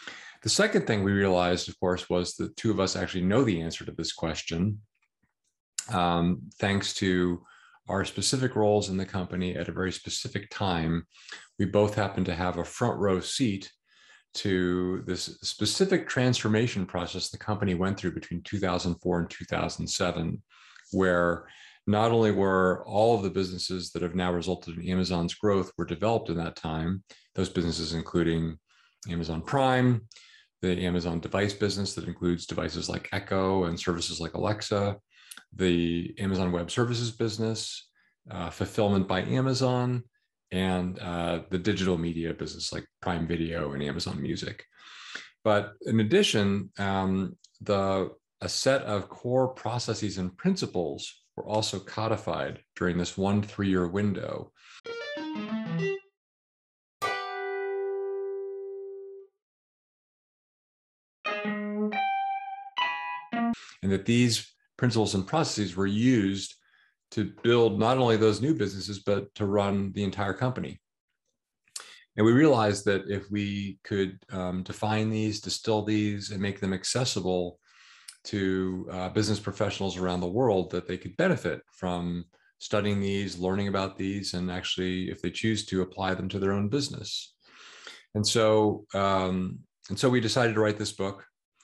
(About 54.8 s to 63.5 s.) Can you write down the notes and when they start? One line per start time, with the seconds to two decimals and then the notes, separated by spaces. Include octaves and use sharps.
54.86 A#4
55.01 D5
55.17 D#4
55.35 G#3
55.48 A3
55.66 E3
55.79 G4
57.02 G4 B4 F#5
61.26 G#4 D#5
61.45 G#3
61.93 G5
62.78 G#5 B5
63.33 A#3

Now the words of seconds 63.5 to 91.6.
and that these principles and processes were used to build not only those new businesses, but to run the entire company. And we realized that if we could um, define these, distill these, and make them accessible to uh, business professionals around the world, that they could benefit from studying these, learning about these, and actually, if they choose to, apply them to their own business. And so, um, and so we decided to write this book,